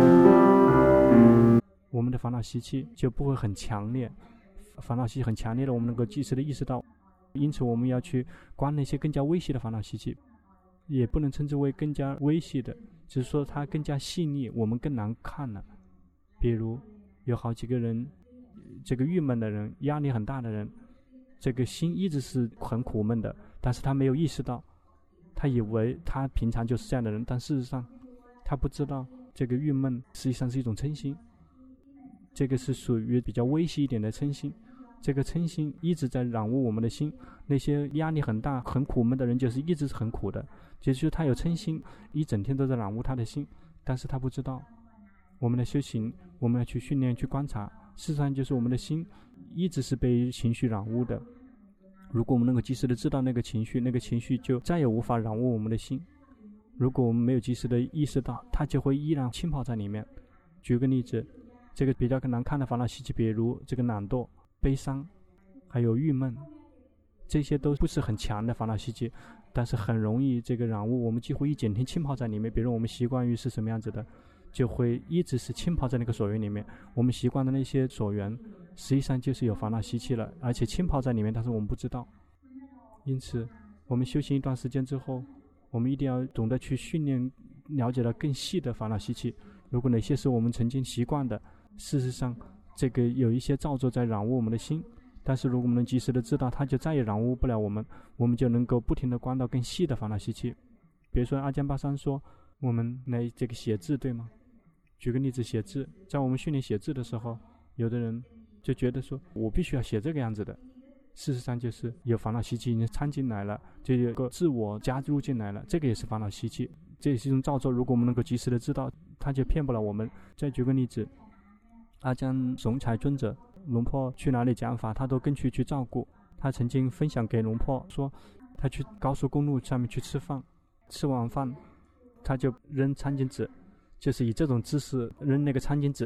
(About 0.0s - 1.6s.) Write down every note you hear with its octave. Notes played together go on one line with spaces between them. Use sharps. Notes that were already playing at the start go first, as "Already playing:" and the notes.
Already playing: C3 F3
G3
C2
A#2